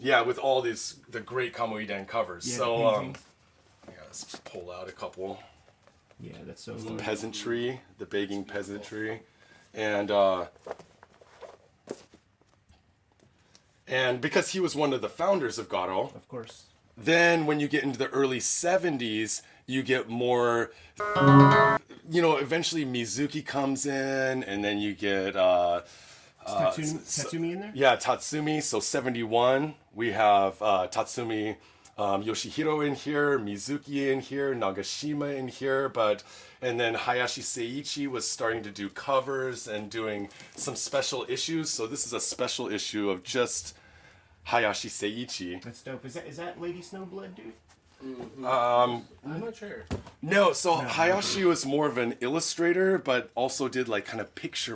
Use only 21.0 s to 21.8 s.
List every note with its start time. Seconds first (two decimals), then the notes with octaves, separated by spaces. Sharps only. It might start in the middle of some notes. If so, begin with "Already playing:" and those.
Already playing: G#3
21.15 F#3
21.21 C#3
21.27 G3
21.40 G#3
21.51 A3